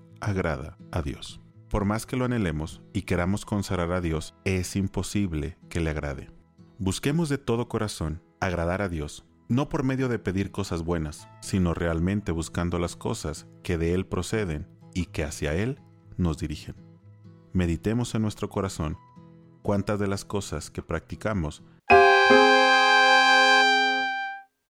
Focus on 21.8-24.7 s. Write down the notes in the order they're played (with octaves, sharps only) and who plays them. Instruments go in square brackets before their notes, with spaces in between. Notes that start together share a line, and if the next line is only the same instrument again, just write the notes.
[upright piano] G4 F5 D#7 [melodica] C5 G#5 [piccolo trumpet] G5
[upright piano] C4 G#4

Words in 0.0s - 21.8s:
agrada a Dios. Por más que lo anhelemos y queramos consagrar a Dios, es imposible que le agrade. Busquemos de todo corazón agradar a Dios, no por medio de pedir cosas buenas, sino realmente buscando las cosas que de Él proceden y que hacia Él nos dirigen. Meditemos en nuestro corazón cuántas de las cosas que practicamos